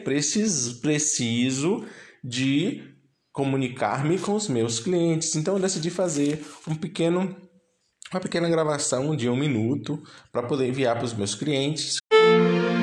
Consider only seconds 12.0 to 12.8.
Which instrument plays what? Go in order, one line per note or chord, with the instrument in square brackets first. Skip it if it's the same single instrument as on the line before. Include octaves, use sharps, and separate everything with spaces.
[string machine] F3 A#3 F4 [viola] A4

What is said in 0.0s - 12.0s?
preciso, preciso de comunicar-me com os meus clientes. Então eu decidi fazer um pequeno uma pequena gravação de um minuto para poder enviar para os meus clientes,